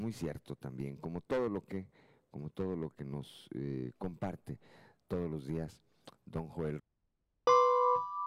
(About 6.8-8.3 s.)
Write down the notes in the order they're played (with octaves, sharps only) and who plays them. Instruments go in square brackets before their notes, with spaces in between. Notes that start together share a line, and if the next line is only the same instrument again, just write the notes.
[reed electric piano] B4 C6 [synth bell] B5 D6